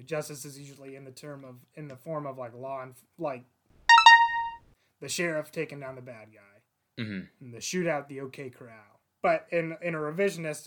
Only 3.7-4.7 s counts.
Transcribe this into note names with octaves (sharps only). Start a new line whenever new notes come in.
A#5
E6
A#5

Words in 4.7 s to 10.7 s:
the sheriff taking down the bad guy, mm-hmm. and the shootout, the OK Corral. But in in a revisionist,